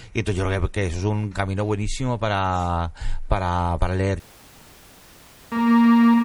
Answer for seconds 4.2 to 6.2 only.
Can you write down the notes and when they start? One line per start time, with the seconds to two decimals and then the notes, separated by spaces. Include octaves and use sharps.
5.52 A#3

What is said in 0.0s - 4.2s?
y entonces yo creo que, que eso es un camino buenísimo para, para, para leer.